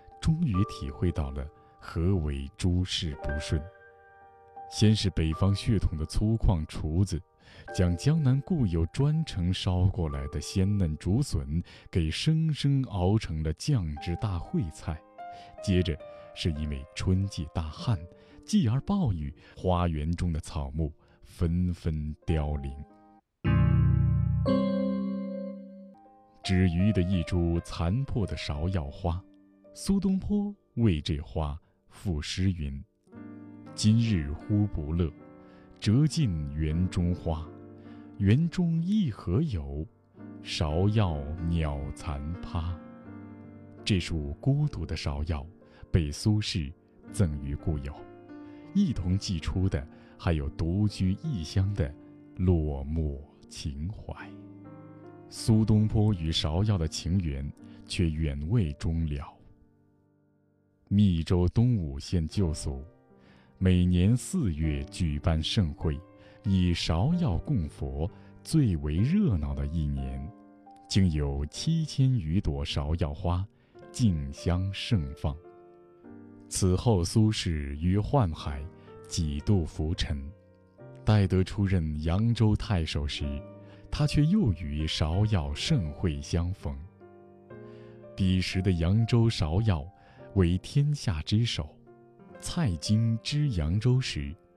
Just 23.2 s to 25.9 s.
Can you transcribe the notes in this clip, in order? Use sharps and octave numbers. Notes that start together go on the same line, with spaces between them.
D2 G#2 C3 E3
G3 C4 C5 C#5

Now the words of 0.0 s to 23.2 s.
终于体会到了何为诸事不顺。先是北方血统的粗犷厨子，将江南固有专程捎过来的鲜嫩竹笋给生生熬成了酱汁大烩菜。接着，是因为春季大旱，继而暴雨，花园中的草木纷纷凋零，